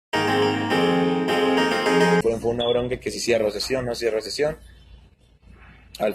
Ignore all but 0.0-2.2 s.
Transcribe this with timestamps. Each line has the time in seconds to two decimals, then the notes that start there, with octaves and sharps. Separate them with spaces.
0.13 G#2 D#3 A#3 D#4
0.28 G#3 C4
0.42 A#3
0.70 F2 D#3 G#3 C4
1.28 F2 F3 G#3 C4
1.57 A#3 D#4
1.71 C4 F4
1.86 F2 F3 D#4 G#4
2.00 D#4 G#4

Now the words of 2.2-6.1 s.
fue, fue una bronca que si cierra sesión, no cierra sesión. Al